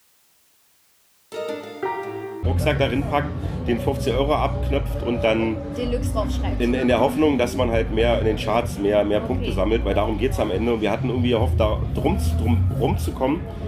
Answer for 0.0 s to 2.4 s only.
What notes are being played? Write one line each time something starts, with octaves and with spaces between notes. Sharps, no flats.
A4 A#4 D#5
D4
F5
G4 A#5
A2